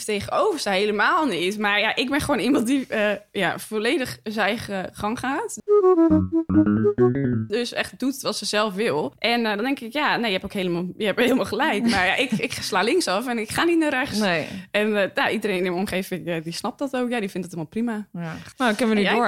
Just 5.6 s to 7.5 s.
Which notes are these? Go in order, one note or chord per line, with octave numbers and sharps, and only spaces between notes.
G#4
F#4
E4
F#2 D#4
E4
F#2
G#2 D#4
G#2
A2
G#4
B2 F#4
C#3
B2
A2